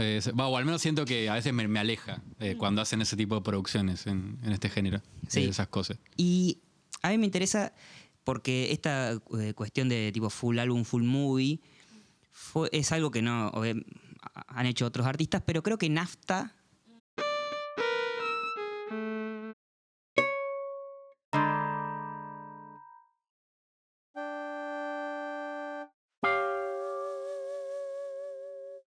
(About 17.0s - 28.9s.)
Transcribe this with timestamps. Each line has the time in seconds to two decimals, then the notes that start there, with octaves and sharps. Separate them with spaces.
17.18 D5
17.77 A#4 B4
18.22 E6
18.57 G#4
18.87 A3
20.18 C#5
21.33 D3 G#3 D5 A#5 B5 G6
24.16 D4 G5
26.24 G4 C#5 F5